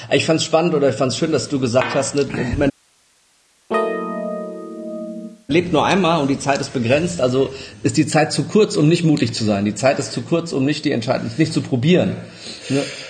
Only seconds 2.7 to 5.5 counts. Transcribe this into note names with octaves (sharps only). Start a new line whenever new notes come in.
F#3 A3 A#3 E4 D#5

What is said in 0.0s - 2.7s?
Ich fand es spannend oder ich fand es schön, dass du gesagt hast, ne, man